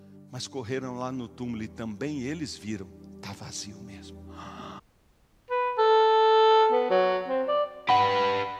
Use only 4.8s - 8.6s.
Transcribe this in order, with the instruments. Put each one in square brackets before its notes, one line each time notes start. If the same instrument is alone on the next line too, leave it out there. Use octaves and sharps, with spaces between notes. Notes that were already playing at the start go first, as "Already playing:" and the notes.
[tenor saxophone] B4
A4
B3
F#3
C4
D5
[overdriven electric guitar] G4 B4 [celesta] F#5 B5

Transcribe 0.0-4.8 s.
mas correram lá no túmulo e também eles viram: está vazio mesmo.